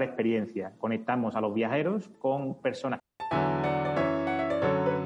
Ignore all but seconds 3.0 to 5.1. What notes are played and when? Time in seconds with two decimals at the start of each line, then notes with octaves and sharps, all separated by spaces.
3.20 A5
3.31 E2 D3 F#3 E5 G#5
3.64 D5 F#5
3.85 D5
3.96 F#2 E3 C#5 E5
4.27 F#5
4.39 E5
4.50 D5
4.62 F#2 D3 F#3 A4 C#5
4.86 B4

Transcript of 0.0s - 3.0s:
experiencias. Conectamos a los viajeros con personas